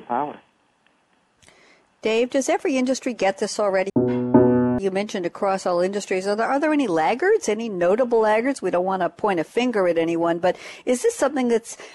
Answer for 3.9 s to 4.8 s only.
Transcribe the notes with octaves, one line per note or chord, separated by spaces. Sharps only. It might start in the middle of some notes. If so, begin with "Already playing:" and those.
B2
B2